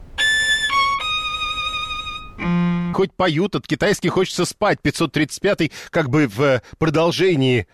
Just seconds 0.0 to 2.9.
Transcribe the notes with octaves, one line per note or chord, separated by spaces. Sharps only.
A6
C#6
D#6
F3